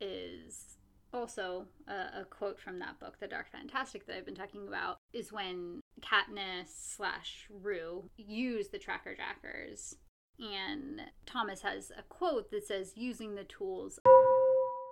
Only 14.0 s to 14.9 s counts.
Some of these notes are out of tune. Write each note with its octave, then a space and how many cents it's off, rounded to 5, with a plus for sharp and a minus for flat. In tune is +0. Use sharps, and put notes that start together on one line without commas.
C5 +0 B5 -15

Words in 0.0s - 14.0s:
is also a, a quote from that book, The Dark Fantastic, that I've been talking about, is when Katniss slash Rue use the Tracker Jackers and Thomas has a quote that says, using the tools